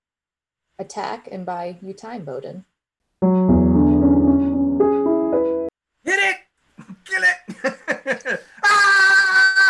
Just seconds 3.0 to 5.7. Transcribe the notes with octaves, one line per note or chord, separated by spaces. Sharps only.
F#3
E2
D3
C#4
C#4
C#4
G#4
E4
B4